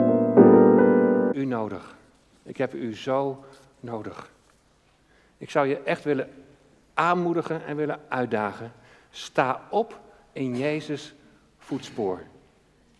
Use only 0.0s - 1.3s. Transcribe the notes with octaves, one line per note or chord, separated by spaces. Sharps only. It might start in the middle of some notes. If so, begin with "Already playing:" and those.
Already playing: A#2 G3 B3 D4 C5 E5
A#4
A#2 G3 B3 D4 A#4
A4
A#4
B4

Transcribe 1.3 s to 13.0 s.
U nodig. Ik heb U zo nodig. Ik zou je echt willen aanmoedigen en willen uitdagen. Sta op in Jezus voetspoor.